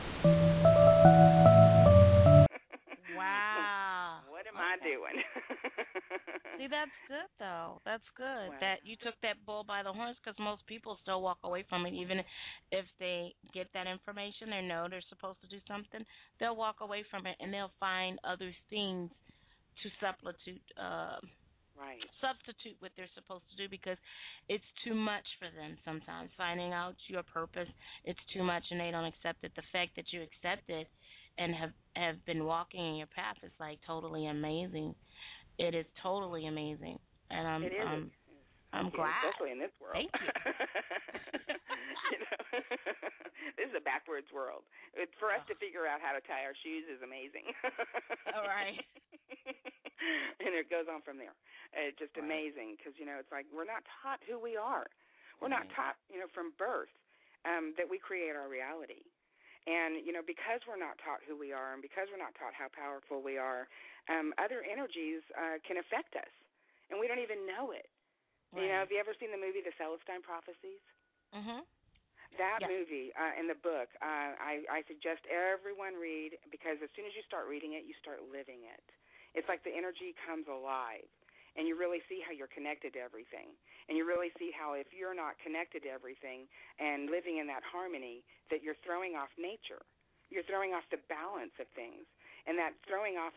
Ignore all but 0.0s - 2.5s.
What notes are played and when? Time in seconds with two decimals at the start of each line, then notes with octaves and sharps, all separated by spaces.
0.24 E3 D5
0.65 A2 E5
0.76 D5
0.87 E5
1.05 E3 F#5
1.46 A2 E5
1.86 F#2 D5
2.26 D3 E5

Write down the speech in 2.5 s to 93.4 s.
Wow. What am I doing? See, that's good though. That's good Wow. that you took that bull by the horns because most people still walk away from it, even if they get that information they know they're supposed to do something. They'll walk away from it and they'll find other things to substitute, uh, right. substitute what they're supposed to do because it's too much for them sometimes. Finding out your purpose, it's too much, and they don't accept it. The fact that you accept it and have have been walking in your path is like totally amazing. It is totally amazing, and I'm it is. I'm, I'm Yeah, glad. especially in this world. Thank you. You know, this is a backwards world. It, for us to figure out how to tie our shoes is amazing. All right. and it goes on from there. It's just Right. amazing because you know it's like we're not taught who we are. We're not taught, you know, from birth um, that we create our reality. And you know, because we're not taught who we are, and because we're not taught how powerful we are, um, other energies uh, can affect us, and we don't even know it. You know, have you ever seen the movie The Celestine Prophecies? Mhm. That Yes. movie uh, in the book, uh, I, I suggest everyone read because as soon as you start reading it, you start living it. It's like the energy comes alive, and you really see how you're connected to everything. And you really see how if you're not connected to everything and living in that harmony, that you're throwing off nature. You're throwing off the balance of things. And that throwing off